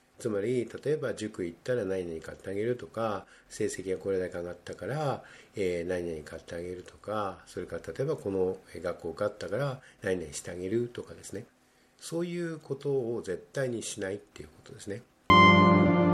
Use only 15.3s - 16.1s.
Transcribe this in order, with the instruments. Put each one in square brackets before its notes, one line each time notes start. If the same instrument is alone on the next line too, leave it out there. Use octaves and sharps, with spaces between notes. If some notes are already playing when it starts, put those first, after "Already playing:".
Already playing: [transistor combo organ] G2 F3 D4 [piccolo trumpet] C6
[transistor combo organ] F3 D4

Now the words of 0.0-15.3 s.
つまり例えば塾行ったら何々買ってあげるとか成績がこれだけ上がったから、えー、何々買ってあげるとかそれから例えばこの学校受かったから何々してあげるとかですね。そういうことを絶対にしないっていうことですね。